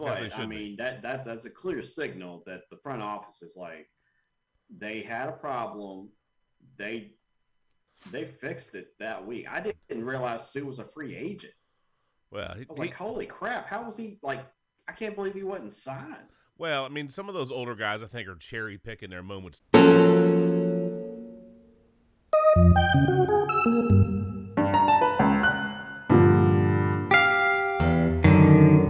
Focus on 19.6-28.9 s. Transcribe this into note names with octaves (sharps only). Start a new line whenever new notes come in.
F3 F#3 A#3 C#4 A4
D#5
F2
G5
C#3
F#4
G#4
E6
A#3
G2
G2
A#5
A5
B4
C#2
F#6
G2 A#2 D3 F3
G4 F5
E2
F#2 D3 D#3